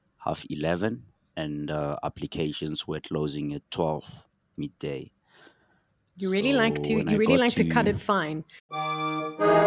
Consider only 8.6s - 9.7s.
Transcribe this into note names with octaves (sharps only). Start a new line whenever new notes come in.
D#3 D6
D#2 E3 G#3 D#4 G#4